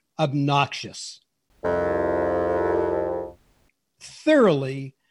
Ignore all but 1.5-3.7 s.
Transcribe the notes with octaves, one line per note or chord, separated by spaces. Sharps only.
C2 F2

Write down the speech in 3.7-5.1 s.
thoroughly